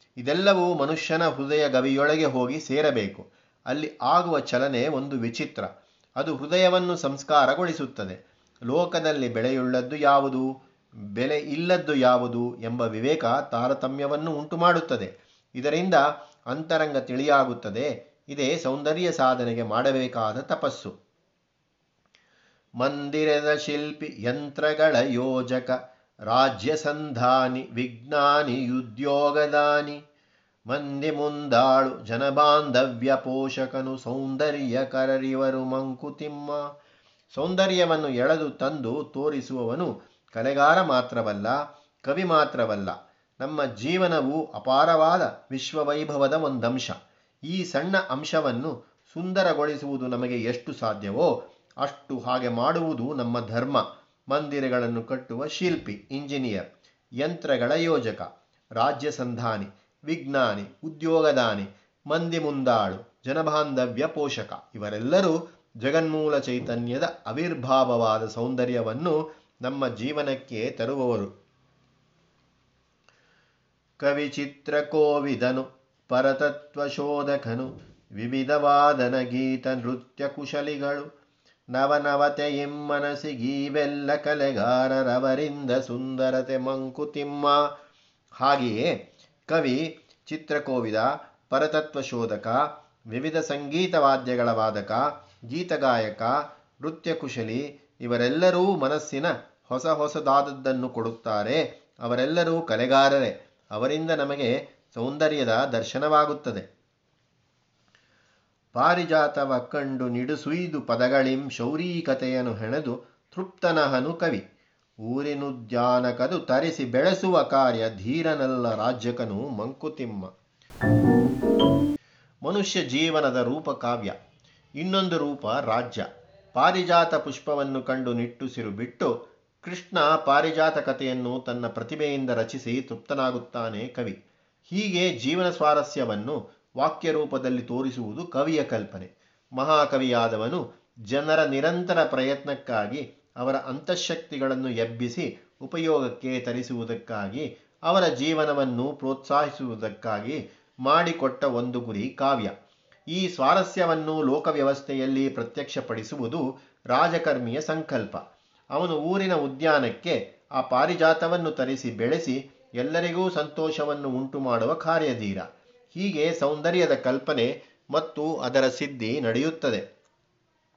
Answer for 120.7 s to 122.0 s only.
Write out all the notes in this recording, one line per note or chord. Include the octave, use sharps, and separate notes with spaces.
A#1 A2 A6
B2 D#3 F#3 A#3 B3
C3
G#3 A#3 C#4 E4
F#1 C#2 E4 C#5 B5 G7
D4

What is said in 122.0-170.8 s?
ಮನುಷ್ಯ ಜೀವನದ ರೂಪ ಕಾವ್ಯ, ಇನ್ನೊಂದು ರೂಪ ರಾಜ್ಯ. ಪಾರಿಜಾತ ಪುಷ್ಪವನ್ನು ಕಂಡು ನಿಟ್ಟುಸಿರು ಬಿಟ್ಟು ಕೃಷ್ಣ ಪಾರಿಜಾತ ಕಥೆಯನ್ನು ತನ್ನ ಪ್ರತಿಭೆಯಿಂದ ರಚಿಸಿ ತೃಪ್ತನಾಗುತ್ತಾನೆ ಕವಿ. ಹೀಗೆ ಜೀವನ ಸ್ವಾರಸ್ಯವನ್ನು ವಾಕ್ಯ ರೂಪದಲ್ಲಿ ತೋರಿಸುವುದು ಕವಿಯ ಕಲ್ಪನೆ. ಮಹಾಕವಿಯಾದವನು ಜನರ ನಿರಂತರ ಪ್ರಯತ್ನಕ್ಕಾಗಿ ಅವರ ಅಂತಃಶಕ್ತಿಗಳನ್ನು ಎಬ್ಬಿಸಿ ಉಪಯೋಗಕ್ಕೆ ತರಿಸುವುದಕ್ಕಾಗಿ, ಅವರ ಜೀವನವನ್ನು ಪ್ರೋತ್ಸಾಹಿಸುವುದಕ್ಕಾಗಿ ಮಾಡಿಕೊಟ್ಟ ಒಂದು ಗುರಿ ಕಾವ್ಯ. ಈ ಸ್ವಾರಸ್ಯವನ್ನು ಲೋಕವ್ಯವಸ್ಥೆಯಲ್ಲಿ ಪ್ರತ್ಯಕ್ಷಪಡಿಸುವುದು ರಾಜಕರ್ಮಿಯ ಸಂಕಲ್ಪ. ಅವನು ಊರಿನ ಉದ್ಯಾನಕ್ಕೆ ಆ ಪಾರಿಜಾತವನ್ನು ತರಿಸಿ ಬೆಳೆಸಿ ಎಲ್ಲರಿಗೂ ಸಂತೋಷವನ್ನು ಉಂಟು ಮಾಡುವ ಕಾರ್ಯಧೀರ. ಹೀಗೆ ಸೌಂದರ್ಯದ ಕಲ್ಪನೆ ಮತ್ತು ಅದರ ಸಿದ್ಧಿ ನಡೆಯುತ್ತದೆ.